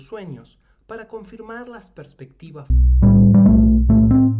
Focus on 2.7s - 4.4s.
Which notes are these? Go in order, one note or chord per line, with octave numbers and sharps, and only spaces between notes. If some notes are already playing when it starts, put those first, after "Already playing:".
Already playing: B1
A2 G3
G3
B1 A3
A2 A3
C4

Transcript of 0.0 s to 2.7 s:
sueños para confirmar las perspectivas